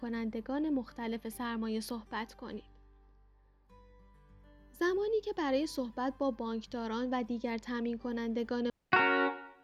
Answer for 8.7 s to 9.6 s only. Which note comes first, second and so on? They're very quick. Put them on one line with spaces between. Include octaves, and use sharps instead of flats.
F#4 A#4 C#4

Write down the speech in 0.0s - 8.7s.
کنندگان مختلف سرمایه صحبت کنید. زمانی که برای صحبت با بانکداران و دیگر تامین کنندگان